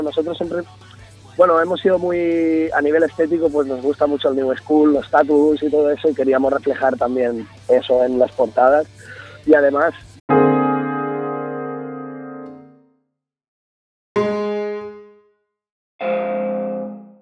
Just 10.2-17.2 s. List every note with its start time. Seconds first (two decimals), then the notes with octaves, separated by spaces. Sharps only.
10.29 D3 A#3 C4 G#4
14.16 G#3
16.01 F2 G#3 C5 F5